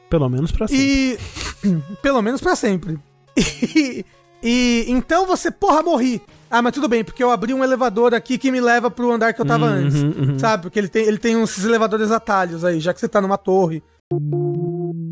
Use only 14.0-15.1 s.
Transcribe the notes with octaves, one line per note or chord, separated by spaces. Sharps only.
D3 F4
F4
E3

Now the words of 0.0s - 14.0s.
Pelo menos pra sempre. E. pelo menos para sempre. E, e. Então você, porra, morri. Ah, mas tudo bem, porque eu abri um elevador aqui que me leva pro andar que eu tava uhum, antes. Uhum. Sabe? Porque ele tem, ele tem uns elevadores atalhos aí, já que você tá numa torre.